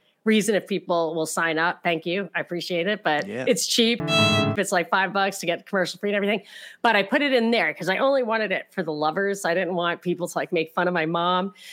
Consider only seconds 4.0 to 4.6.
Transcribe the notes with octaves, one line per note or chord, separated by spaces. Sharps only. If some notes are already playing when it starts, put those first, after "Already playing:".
Already playing: D3 E3
A2 E5
G#2
A2
C#3